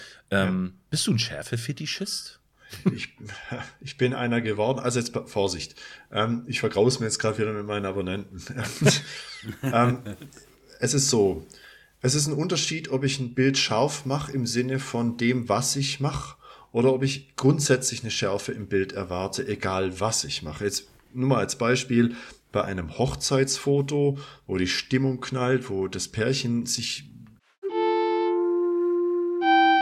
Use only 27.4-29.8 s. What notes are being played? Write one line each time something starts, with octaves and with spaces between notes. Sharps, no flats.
G4
F4 A4
E4 G5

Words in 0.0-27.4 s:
Ähm, Bist du ein Schärfe-Fetischist? Ich, ich bin einer geworden. Also jetzt Vorsicht. Ähm, ich vergraus mir jetzt gerade wieder mit meinen Abonnenten. ähm, es ist so. Es ist ein Unterschied, ob ich ein Bild scharf mache im Sinne von dem, was ich mache, oder ob ich grundsätzlich eine Schärfe im Bild erwarte, egal was ich mache. Jetzt nur mal als Beispiel bei einem Hochzeitsfoto, wo die Stimmung knallt, wo das Pärchen sich